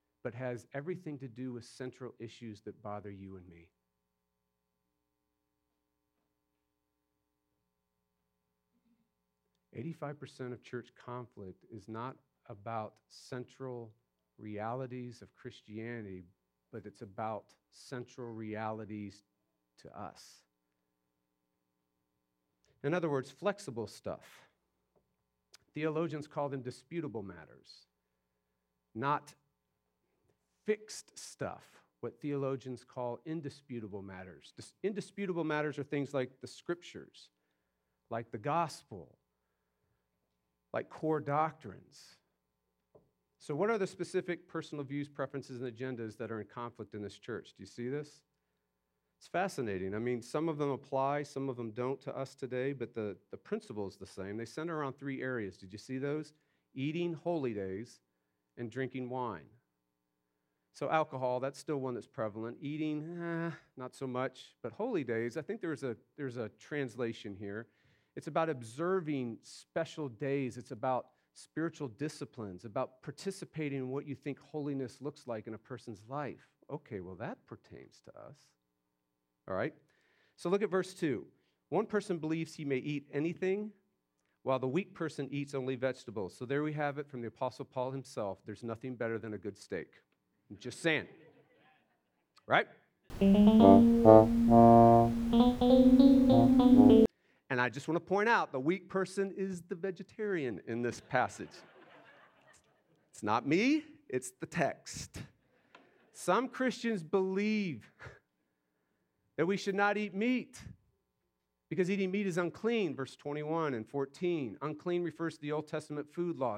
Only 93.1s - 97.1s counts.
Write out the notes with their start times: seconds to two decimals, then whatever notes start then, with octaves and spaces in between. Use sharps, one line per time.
93.21 G3
93.34 G#3
93.47 A3
93.60 G2 A#3
94.05 A2
94.50 A#2
95.33 A#3
95.40 B3
95.61 B3
95.70 C4
95.99 C#4
96.30 A#2 C4
96.59 B3
96.74 G#2
96.90 A3